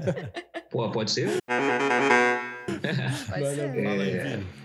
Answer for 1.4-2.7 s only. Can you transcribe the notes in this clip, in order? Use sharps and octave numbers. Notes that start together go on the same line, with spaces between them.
B2
C#3
B2
C#3
B2
C#3
B2